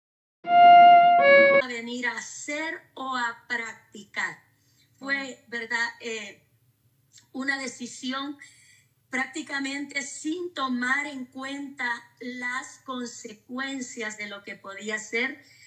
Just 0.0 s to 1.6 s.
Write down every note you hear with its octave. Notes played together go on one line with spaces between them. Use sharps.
F5
C#5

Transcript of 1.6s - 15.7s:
a venir a hacer o a practicar. Fue, ¿verdad? Eh, una decisión prácticamente sin tomar en cuenta las consecuencias de lo que podía ser,